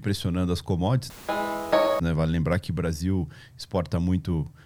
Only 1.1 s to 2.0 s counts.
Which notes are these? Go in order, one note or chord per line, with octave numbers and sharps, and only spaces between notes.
E3 G#3
C#5 D#5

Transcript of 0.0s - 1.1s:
pressionando as commodities.